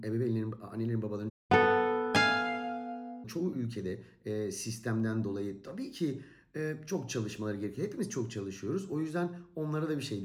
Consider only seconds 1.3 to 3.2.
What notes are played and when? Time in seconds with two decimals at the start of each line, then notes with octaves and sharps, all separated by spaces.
1.51 B3 A4
2.15 F5 G#5